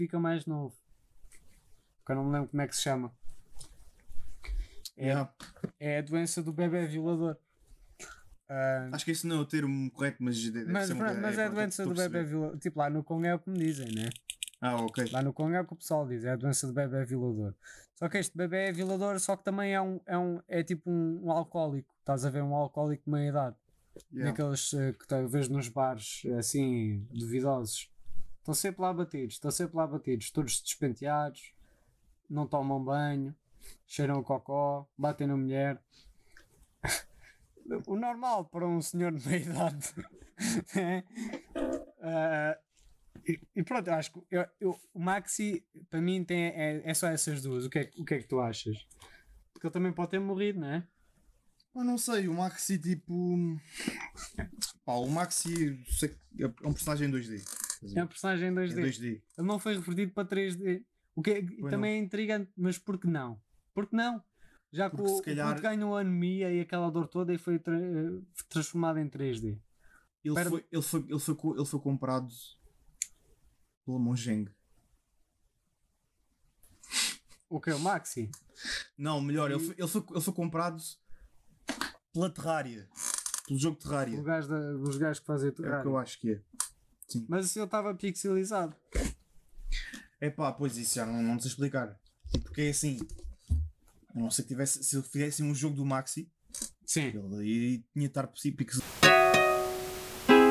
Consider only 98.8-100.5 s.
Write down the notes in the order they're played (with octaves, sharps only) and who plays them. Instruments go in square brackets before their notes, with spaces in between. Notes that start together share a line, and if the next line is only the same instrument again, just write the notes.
[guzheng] F#4 C#5 E5 [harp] D#6
[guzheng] D#5
[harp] C4 E4 G#4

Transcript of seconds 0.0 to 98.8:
fica mais novo. Porque eu não me lembro como é que se chama. É, Yeah. é a doença do bebê violador. Ah, Acho que esse não é o termo correto, mas. deve mas, ser um mas é a doença do bebê violador. Tipo, lá no Congo é o que me dizem, né? Ah, ok. Lá no Congo é o que o pessoal diz, é a doença do bebê violador. Só que este bebê é violador, só que também é um, é um é tipo um, um alcoólico. Estás a ver um alcoólico de meia idade. Yeah. Daqueles eh, que tu vês nos bares assim, duvidosos. Estão sempre lá batidos, estão sempre lá batidos, todos despenteados, não tomam banho, cheiram a cocó, batem na mulher. o normal para um senhor de meia idade. É. Ah, e, e pronto, acho que eu- eu- o Maxi para mim tem, é, é só essas duas. O que, é, o que é que tu achas? Porque ele também pode ter morrido, não é? Eu não sei, o Maxi tipo. Pá, o Maxi que é um personagem em 2D. estás a É um personagem em 2D. É 2D. Ele não foi revertido para 3D. O que é- também é intrigante, mas por que não? Por que não? Já que o, se calhar- ganhou anemia e aquela dor toda e foi tra- eh, transformado em 3D. Ele, Pera- foi, ele, foi, ele, foi, ele foi comprado pela Mojang. O que é o Maxi? Não, melhor, ele foi, ele, foi, ele foi comprado pela Terraria. Pelo jogo Terraria. O gajo da, dos gajos que fazem É o que eu acho que é. Mas ele estava pixelizado. É pá, pois isso já não, não sei explicar. Porque é assim. A não ser que tivesse. Se ele fizesse um jogo do Maxi, Sim. ele aí tinha de estar